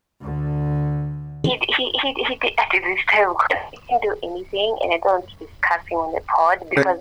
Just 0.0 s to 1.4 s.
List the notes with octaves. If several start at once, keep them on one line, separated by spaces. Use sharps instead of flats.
D2 D3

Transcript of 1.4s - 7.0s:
He he he he did at this time. He didn't do anything, and I don't want to discuss him on the pod because